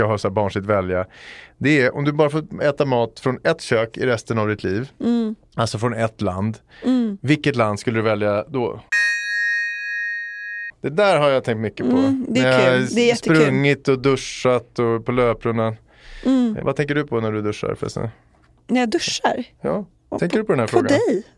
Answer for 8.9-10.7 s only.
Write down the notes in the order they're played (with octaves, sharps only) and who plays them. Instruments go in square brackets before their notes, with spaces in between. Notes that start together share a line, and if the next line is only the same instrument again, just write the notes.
[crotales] G#6 A#6 D#7